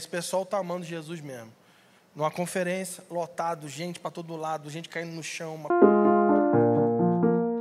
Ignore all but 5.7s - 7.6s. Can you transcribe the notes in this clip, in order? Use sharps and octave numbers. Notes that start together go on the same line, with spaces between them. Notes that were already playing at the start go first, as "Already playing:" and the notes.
Already playing: F4
G#3
F4
D4
A#2
A#2
F3
A#3